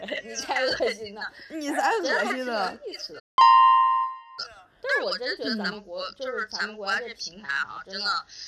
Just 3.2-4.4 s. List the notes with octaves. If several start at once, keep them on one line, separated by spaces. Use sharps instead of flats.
A#5 C6